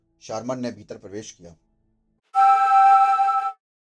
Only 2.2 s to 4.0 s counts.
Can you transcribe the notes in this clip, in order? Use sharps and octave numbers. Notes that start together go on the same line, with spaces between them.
G5 E6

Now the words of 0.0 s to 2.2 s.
शारमन ने भीतर प्रवेश किया।